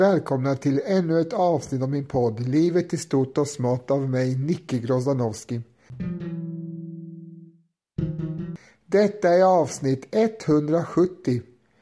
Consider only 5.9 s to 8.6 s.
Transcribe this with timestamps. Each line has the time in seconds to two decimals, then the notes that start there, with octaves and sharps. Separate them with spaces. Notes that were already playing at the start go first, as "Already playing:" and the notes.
Already playing: B2
6.00 F3 G3
6.20 E3 F#3
7.98 D#3 F3
8.18 D#3 F3
8.38 E3 F#3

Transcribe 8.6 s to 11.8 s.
Detta är avsnitt 170.